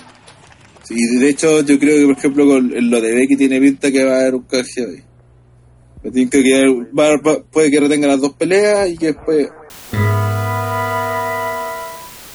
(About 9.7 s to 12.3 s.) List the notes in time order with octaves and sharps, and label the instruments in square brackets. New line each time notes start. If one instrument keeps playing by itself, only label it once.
[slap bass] G#2 [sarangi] B3 [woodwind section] A#4 E5 B5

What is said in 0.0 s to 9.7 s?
Sí, de hecho, yo creo que, por ejemplo, con lo de Becky tiene pinta que va a haber un ahí. Me tinca que va- va- puede que retenga las dos peleas y que después